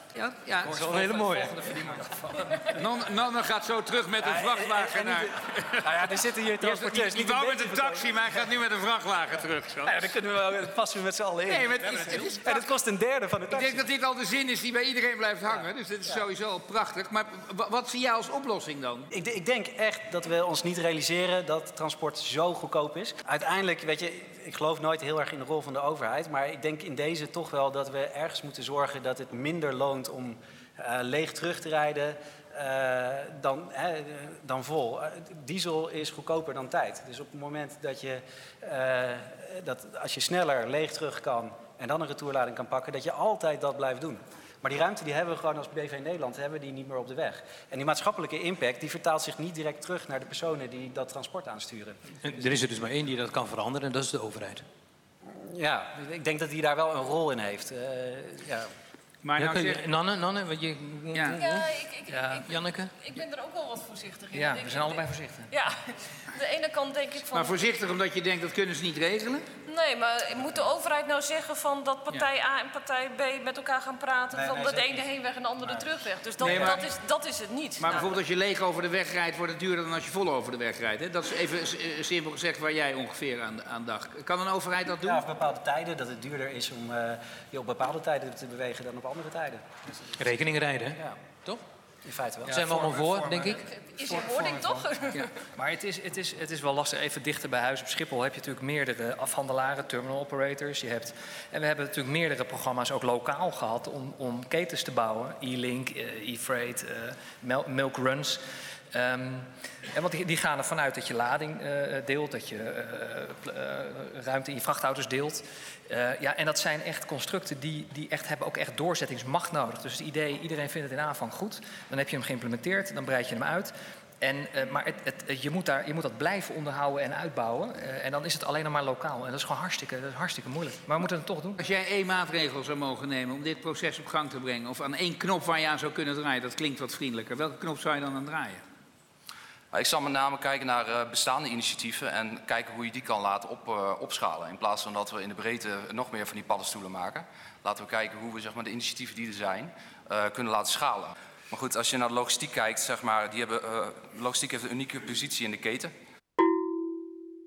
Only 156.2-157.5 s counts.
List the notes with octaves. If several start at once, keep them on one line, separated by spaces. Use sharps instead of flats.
E4 F#4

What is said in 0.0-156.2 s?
Ja, ja Dat is wel een hele mooie. Nanne gaat zo terug met een vrachtwagen naar... Nou ja, er zitten hier transporteurs. die niet wou met een taxi, maar hij gaat nu met een vrachtwagen terug. Zo. Nou ja, dan kunnen we, wel- dat passen we met z'n allen in. Nee, maar het is, het is En het kost een derde van de Ik taxi. denk dat dit al de zin is die bij iedereen blijft hangen. Dus dit is sowieso al prachtig. Maar wat zie jij als oplossing dan? Ik, ik denk echt dat we ons niet realiseren dat transport zo goedkoop is. Uiteindelijk, weet je, ik geloof nooit heel erg in de rol van de overheid. Maar ik denk in deze toch wel dat we ergens moeten zorgen dat het minder loont om eh, leeg terug te rijden. eh, dan, dan vol. Eh, diesel is goedkoper dan tijd. Dus op het moment dat je, dat als je sneller leeg terug kan en dan een retourlading kan pakken, dat je altijd dat blijft doen. Maar die ruimte die hebben we gewoon als BV Nederland hebben die niet meer op de weg. En die maatschappelijke impact die vertaalt zich niet direct terug naar de personen die dat transport aansturen. En er is er dus maar één die dat kan veranderen en dat is de overheid. Ja, ik denk dat die daar wel een rol in heeft. Eh, ja. Maar Ja, nou je- zeg- Nanne, Nanne, wat je... Ja. Ja, ik, ik, Ja. ik, Janneke? ik ben er ook wel wat voorzichtig in. Ja, we zijn allebei voorzichtig. Ja, aan de ene kant denk ik van... maar voorzichtig omdat je denkt dat kunnen ze niet regelen? Nee, maar moet de overheid nou zeggen van dat partij A en partij B met elkaar gaan praten? Nee, van nee, de ene heenweg en de andere terugweg. Dus dat, Nee, maar- dat, is, dat is het niet. Maar Nou, bijvoorbeeld als je leeg over de weg rijdt, wordt het duurder dan als je vol over de weg rijdt. Hè? Dat is even eh, simpel gezegd waar jij ongeveer aan, aan dacht. Kan een overheid dat doen? ja, op bepaalde tijden, dat het duurder is om eh, je op bepaalde tijden te bewegen dan op andere tijden. Dus, Rekening rijden, hè? ja, toch? in feite wel. Ja, Zijn we allemaal voor, vormen. denk ik? is in wording toch? Maar het is, het, is, het is wel lastig. Even dichter bij huis op Schiphol heb je natuurlijk meerdere afhandelaren, terminal operators. Je hebt, en we hebben natuurlijk meerdere programma's ook lokaal gehad om, om ketens te bouwen. E-Link, eh, E-Freight, eh, Milk Runs. Ehm, en want die, gaan ervan uit dat je lading eh, deelt, dat je eh, eh, ruimte in je vrachtauto's deelt. Ja, en dat zijn echt constructen die, die echt hebben ook echt doorzettingsmacht nodig. Dus het idee, iedereen vindt het in aanvang goed. Dan heb je hem geïmplementeerd, dan breid je hem uit. En, maar het, het, je, moet daar, je moet dat blijven onderhouden en uitbouwen. En dan is het alleen nog maar lokaal. En dat is gewoon hartstikke, dat is hartstikke moeilijk. Maar we moeten het toch doen. Als jij één maatregel zou mogen nemen om dit proces op gang te brengen... of aan één knop waar je aan zou kunnen draaien, dat klinkt wat vriendelijker. Welke knop zou je dan aan draaien? Ik zal met name kijken naar eh, bestaande initiatieven en kijken hoe je die kan laten op, eh, opschalen. In plaats van dat we in de breedte nog meer van die paddenstoelen maken. Laten we kijken hoe we zeg maar, de initiatieven die er zijn eh, kunnen laten schalen. Maar goed, als je naar de logistiek kijkt, zeg maar, die hebben, logistiek heeft een unieke positie in de keten.